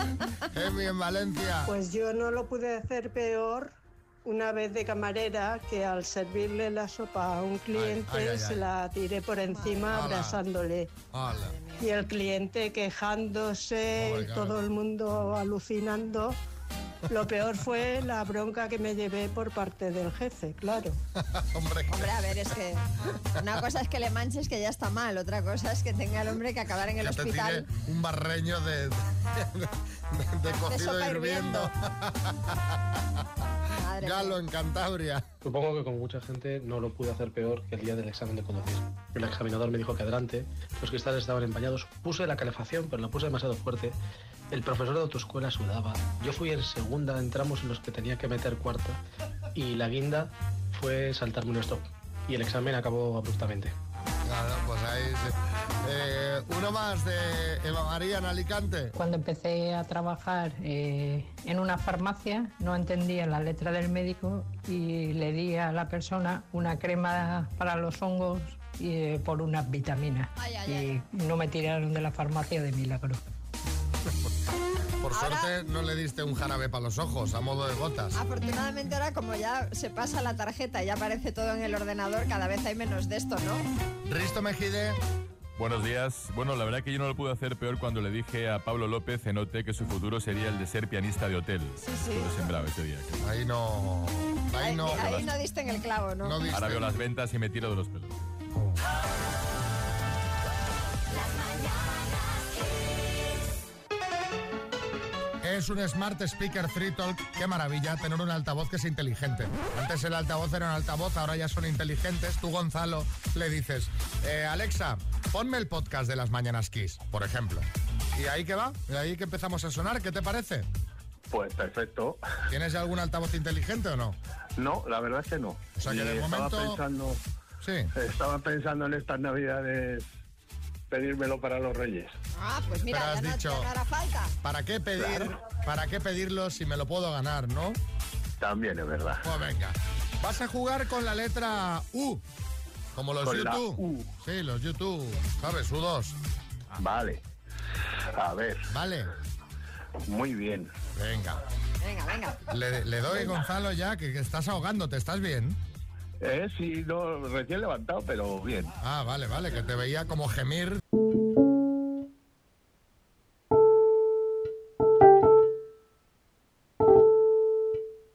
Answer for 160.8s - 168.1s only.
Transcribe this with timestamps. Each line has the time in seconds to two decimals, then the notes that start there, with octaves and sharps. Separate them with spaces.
160.93 A3
161.14 A3
161.37 C#4
163.51 A4
164.80 A4
165.01 G4
165.23 A4
166.80 A4
166.88 G4
166.95 A4